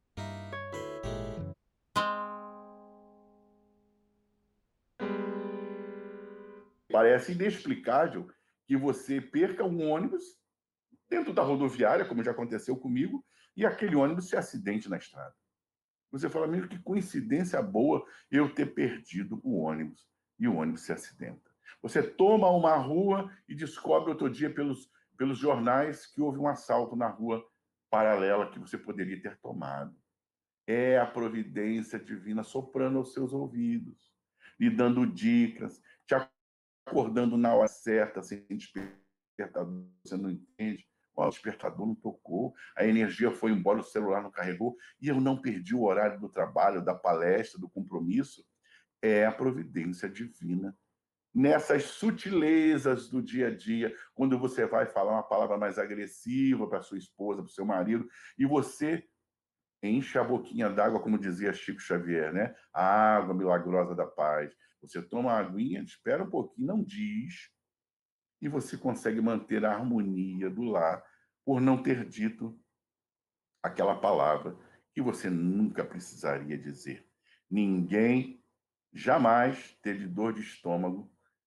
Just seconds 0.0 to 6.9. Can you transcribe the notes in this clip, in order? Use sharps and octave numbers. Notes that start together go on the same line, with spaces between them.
G2 A#3 D#4 E4
C#5
D2 E4 B4 C6
G#1 A#2 G#3 A3 G4
F#2 C#3 E3
G#3 C4
G3 G#3 B3